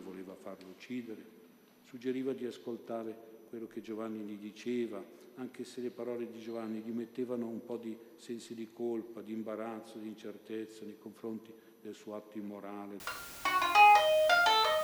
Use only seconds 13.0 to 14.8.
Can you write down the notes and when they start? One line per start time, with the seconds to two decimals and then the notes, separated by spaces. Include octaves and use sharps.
13.07 F6
13.45 F#4
13.62 F4
13.75 G#4
13.95 D#5
14.29 F5
14.46 A4
14.64 D#5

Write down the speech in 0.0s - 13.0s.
e voleva farlo uccidere. Suggeriva di ascoltare quello che Giovanni gli diceva, anche se le parole di Giovanni gli mettevano un po' di sensi di colpa, di imbarazzo, di incertezza nei confronti del suo atto immorale,